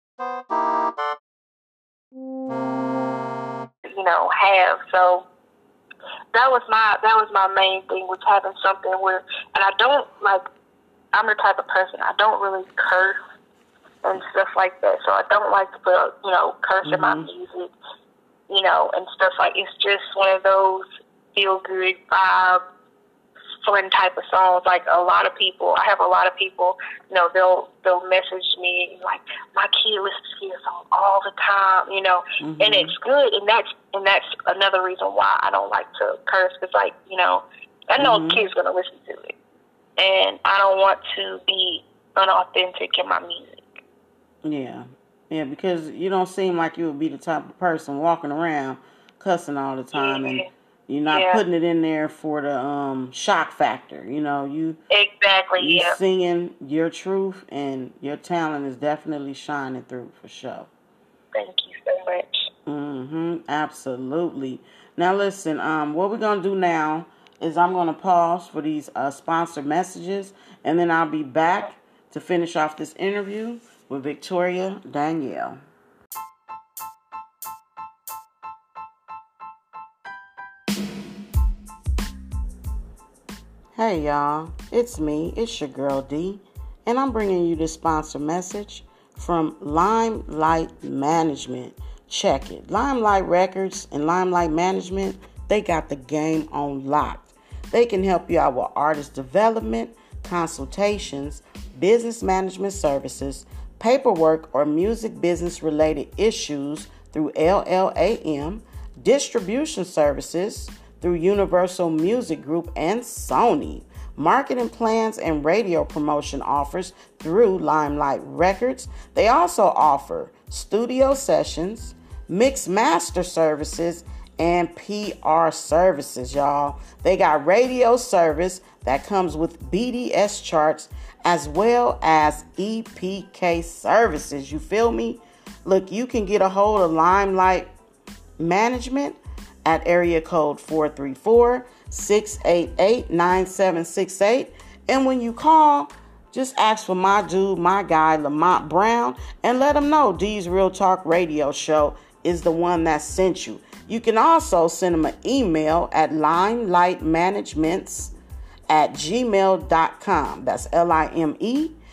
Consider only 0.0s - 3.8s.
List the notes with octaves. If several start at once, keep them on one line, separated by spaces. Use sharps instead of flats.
B3 C5
A#3 D#4 E4 G4
A4 D5 F#5 C6
C4
C3 A#3